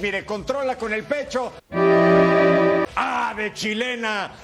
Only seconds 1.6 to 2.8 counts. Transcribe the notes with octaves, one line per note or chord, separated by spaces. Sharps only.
F3 C#4 E4 G4 D5 D#5